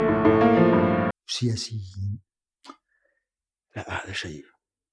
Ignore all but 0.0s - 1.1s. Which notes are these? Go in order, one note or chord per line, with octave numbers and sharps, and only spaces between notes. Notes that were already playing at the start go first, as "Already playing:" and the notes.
Already playing: A#1 D3 A3
A2
A2
A#3
F3
G2